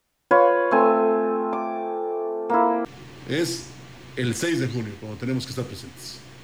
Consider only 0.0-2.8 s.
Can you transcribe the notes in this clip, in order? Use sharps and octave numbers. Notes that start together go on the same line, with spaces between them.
F4 B4 C#5
A3 C4 G#5
D6
A#3 E4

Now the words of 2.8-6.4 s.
Es el 6 de junio cuando tenemos que estar presentes.